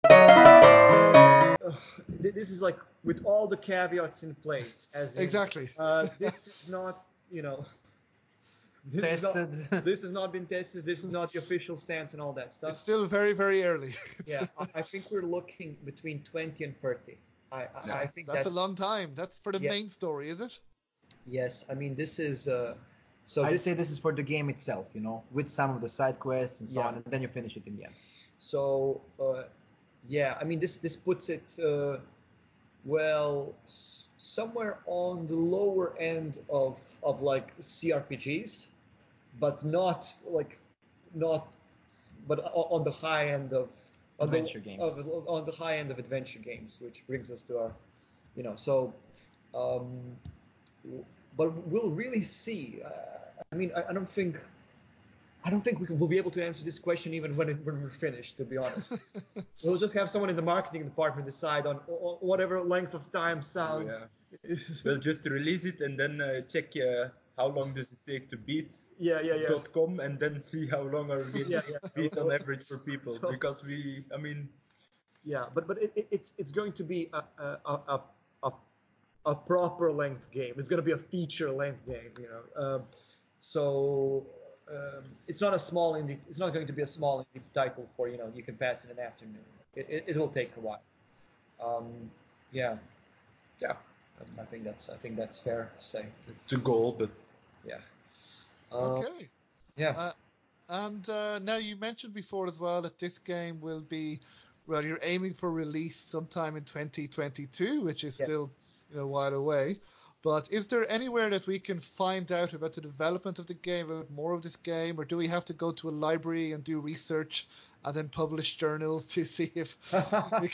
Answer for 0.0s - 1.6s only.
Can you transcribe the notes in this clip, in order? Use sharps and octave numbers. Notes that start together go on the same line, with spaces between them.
E5
F#3 C#5 D#5
D#5 F5
B3 E4
D5 E5
A2 C5 D5
E3 G#3
C#3 C#5 D#5
E3